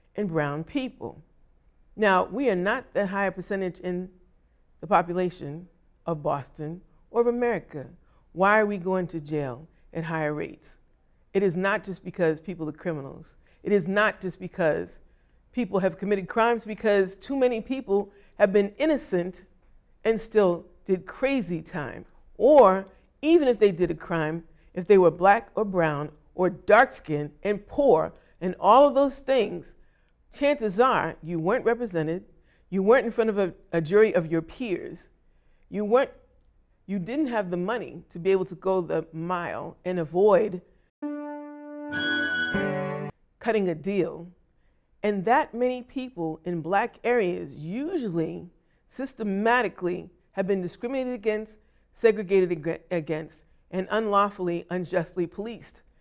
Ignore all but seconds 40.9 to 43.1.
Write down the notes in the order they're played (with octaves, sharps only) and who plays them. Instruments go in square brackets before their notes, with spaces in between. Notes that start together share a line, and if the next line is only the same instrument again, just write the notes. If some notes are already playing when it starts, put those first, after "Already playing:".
[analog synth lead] D4
[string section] E2 G#6 [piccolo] F#6
[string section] D3 [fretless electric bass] G3 [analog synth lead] C#5